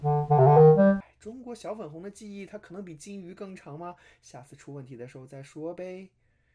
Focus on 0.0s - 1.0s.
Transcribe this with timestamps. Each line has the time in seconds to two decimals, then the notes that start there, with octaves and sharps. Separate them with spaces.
0.02 D3
0.30 D3
0.38 C3
0.46 D3
0.57 D#3
0.77 G3